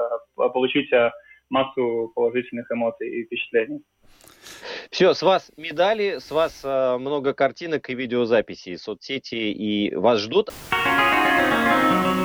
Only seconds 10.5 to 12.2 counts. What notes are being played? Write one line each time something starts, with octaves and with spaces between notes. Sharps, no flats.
F#4 A#4
C#4 F4
F4 G#4
D#4 F#4
C#4 F4
C4 D#4
A#3 C#4
F4
C4 D#4
F#3
F#3